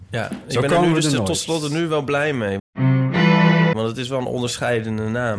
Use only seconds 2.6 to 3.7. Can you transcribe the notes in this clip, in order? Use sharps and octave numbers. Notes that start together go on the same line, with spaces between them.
C3 F#3
E3 G3 F4 A4 B4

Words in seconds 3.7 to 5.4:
Want het is wel een onderscheidende naam.